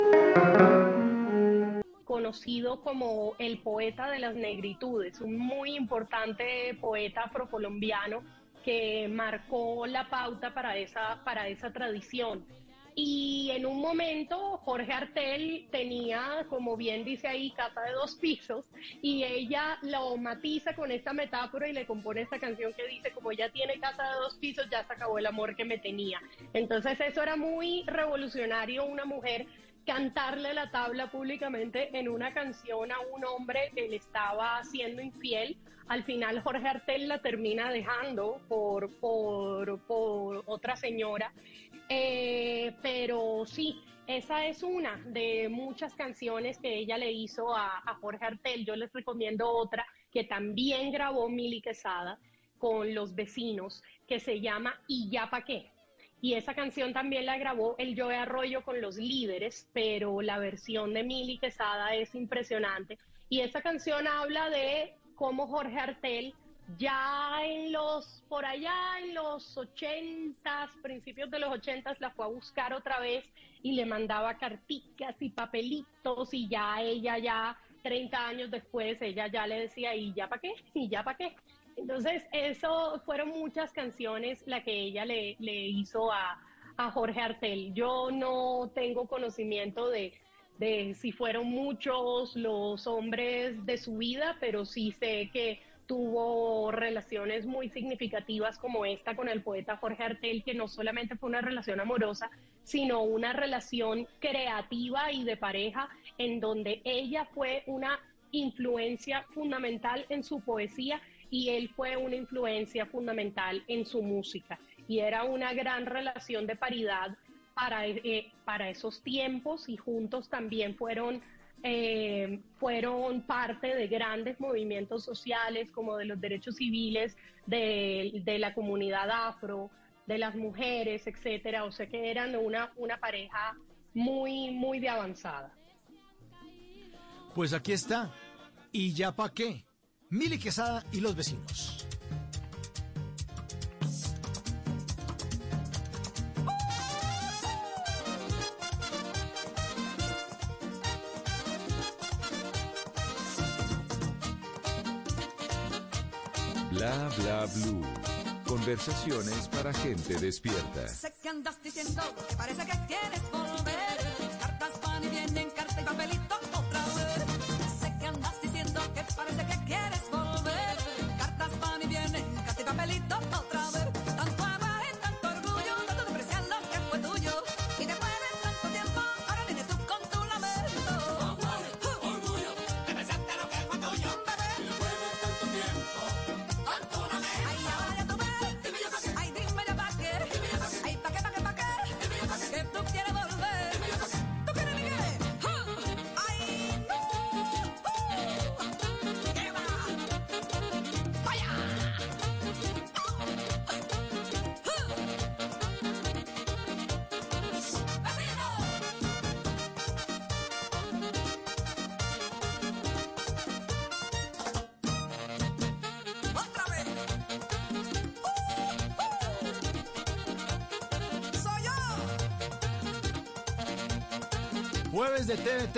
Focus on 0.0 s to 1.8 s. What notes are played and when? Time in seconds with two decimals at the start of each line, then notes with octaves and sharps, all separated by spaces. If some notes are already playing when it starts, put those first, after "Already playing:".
Already playing: G#4
0.13 D#4
0.24 F#4
0.36 F3
0.55 G#3
0.58 F#3 B3
0.94 A#3
1.29 G#3